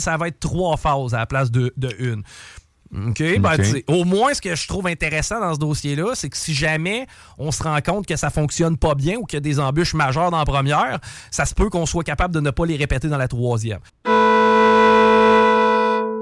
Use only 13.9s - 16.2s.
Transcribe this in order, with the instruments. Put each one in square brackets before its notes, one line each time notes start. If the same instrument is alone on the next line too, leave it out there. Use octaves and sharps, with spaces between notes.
[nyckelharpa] A3 B4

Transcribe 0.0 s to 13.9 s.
Ça va être trois phases à la place de, de une. OK? Ben, au moins, ce que je trouve intéressant dans ce dossier-là, c'est que si jamais on se rend compte que ça fonctionne pas bien ou qu'il y a des embûches majeures dans la première, ça se peut qu'on soit capable de ne pas les répéter dans la troisième.